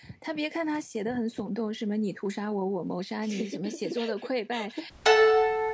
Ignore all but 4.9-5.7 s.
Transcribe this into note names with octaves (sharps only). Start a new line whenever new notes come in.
A4 F#5 A5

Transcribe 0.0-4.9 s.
他别看他写的很耸动，什么你屠杀我，我谋杀你，什么写作的溃败，